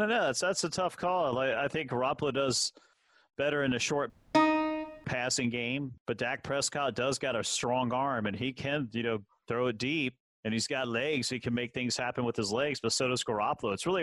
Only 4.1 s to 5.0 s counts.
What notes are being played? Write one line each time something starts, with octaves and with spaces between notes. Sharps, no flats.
D#4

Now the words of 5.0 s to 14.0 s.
passing game, but Dak Prescott does got a strong arm and he can, you know, throw it deep and he's got legs. So he can make things happen with his legs, but so does Garoppolo. It's really